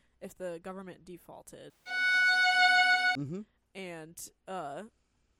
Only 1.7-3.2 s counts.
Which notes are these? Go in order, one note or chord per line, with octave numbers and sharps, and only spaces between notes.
F#5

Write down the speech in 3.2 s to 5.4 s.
Mm-hmm. and uh